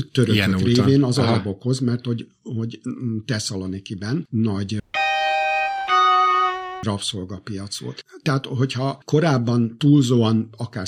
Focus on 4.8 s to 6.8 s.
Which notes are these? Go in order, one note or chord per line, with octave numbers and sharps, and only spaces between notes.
D#5 G5
F#4 F#5 D#6